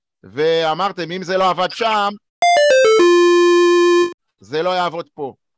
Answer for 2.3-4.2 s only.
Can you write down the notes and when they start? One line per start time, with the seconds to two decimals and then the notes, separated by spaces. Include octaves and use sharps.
2.42 F5
2.57 D5
2.70 C5
2.85 A4
2.99 F4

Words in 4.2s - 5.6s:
זה לא יעבוד פה.